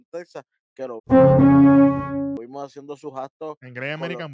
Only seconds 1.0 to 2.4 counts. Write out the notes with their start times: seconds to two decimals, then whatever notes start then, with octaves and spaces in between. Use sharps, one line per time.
1.10 F2 C#3 C4
1.40 C#4